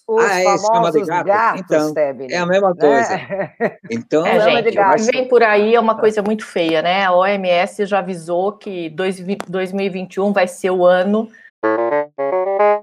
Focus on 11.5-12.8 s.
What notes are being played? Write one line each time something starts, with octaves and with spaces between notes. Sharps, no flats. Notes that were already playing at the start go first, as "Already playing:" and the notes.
A2
A#2
D3
C#3
F#3
G3
G#3